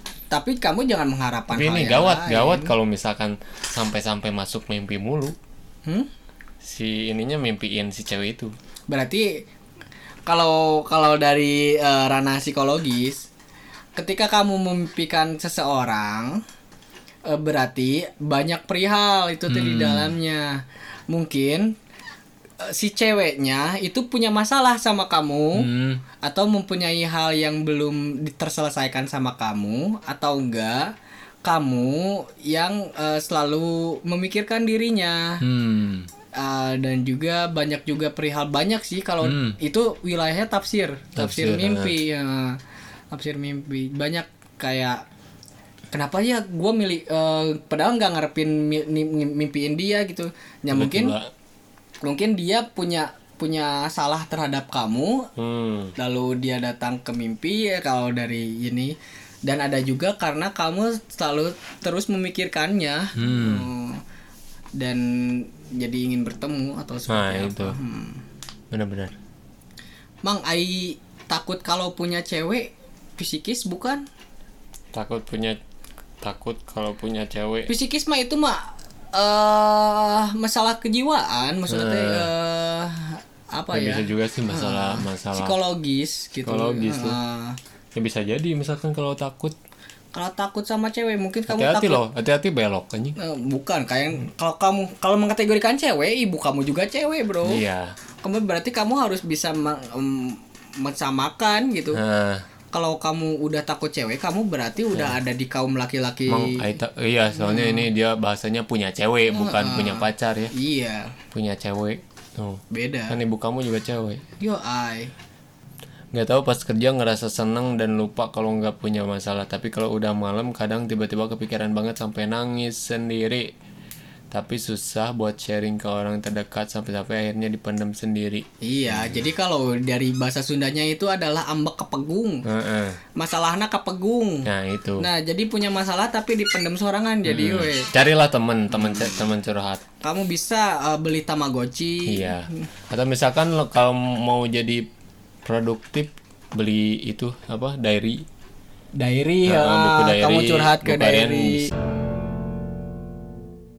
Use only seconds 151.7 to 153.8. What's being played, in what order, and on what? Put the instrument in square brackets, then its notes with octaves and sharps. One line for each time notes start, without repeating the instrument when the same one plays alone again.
[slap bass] F1 D2 [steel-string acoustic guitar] A#2 A3 B3